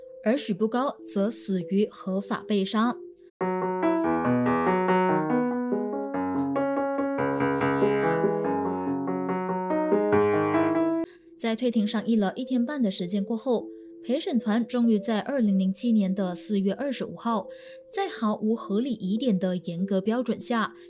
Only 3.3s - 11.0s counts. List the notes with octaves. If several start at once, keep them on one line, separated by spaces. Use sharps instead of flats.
F#3
F#3
E4
E2
B2
E2
F#3
F#3
D#3
B3
B3
G#3
C#4
F#2
C#3
C#4
C#4
C#4
C#2
C#2
C#2
G#3
E3
G#3
F#2
F#3
C#3
F#3
F#3
F#3
D#4
G#3
G#2
D#3
E4
E4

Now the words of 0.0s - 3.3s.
而许步高则死于合法被杀。